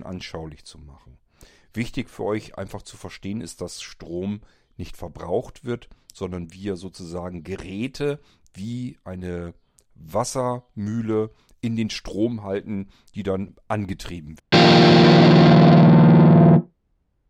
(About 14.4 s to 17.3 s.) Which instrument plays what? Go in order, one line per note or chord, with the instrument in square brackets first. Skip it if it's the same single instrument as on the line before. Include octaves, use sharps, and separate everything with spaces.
[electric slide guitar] D#3 F3 A#3 F4 G4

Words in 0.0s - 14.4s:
anschaulich zu machen. Wichtig für euch einfach zu verstehen ist, dass Strom nicht verbraucht wird, sondern wir sozusagen Geräte wie eine Wassermühle in den Strom halten, die dann angetrieben